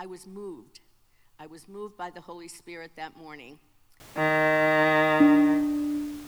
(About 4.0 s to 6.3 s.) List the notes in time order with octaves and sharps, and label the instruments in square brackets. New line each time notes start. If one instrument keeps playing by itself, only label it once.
[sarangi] D#3
[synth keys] D4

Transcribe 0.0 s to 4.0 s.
was moved. I was moved by the Holy Spirit that morning.